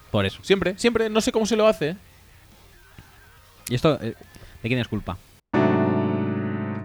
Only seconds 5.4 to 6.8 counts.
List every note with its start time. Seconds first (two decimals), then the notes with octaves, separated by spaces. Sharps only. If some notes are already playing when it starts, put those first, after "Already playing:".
5.54 G#2 C3 F#3 A3 D4 F#4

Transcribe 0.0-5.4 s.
Por eso. Siempre, siempre. No sé cómo se lo hace. ¿eh? ¿Y esto eh, de quién es culpa?